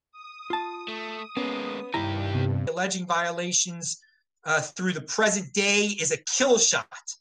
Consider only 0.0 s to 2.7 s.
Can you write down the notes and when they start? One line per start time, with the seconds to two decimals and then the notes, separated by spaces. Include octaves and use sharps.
0.11 D#6
0.50 F4 A5
0.88 A3
1.37 G#3 A#3 B3 C#4
1.94 C2 G2 D#3 E4 G4 A#5
2.35 C3 B3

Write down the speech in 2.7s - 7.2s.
Alleging violations uh, through the present day is a kill shot.